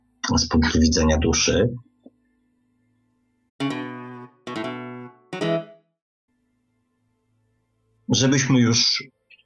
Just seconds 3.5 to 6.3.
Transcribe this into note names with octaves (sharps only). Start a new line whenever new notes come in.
C#3
B2
B2
A2
B2
F#3
E3 G#3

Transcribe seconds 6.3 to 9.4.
żebyśmy już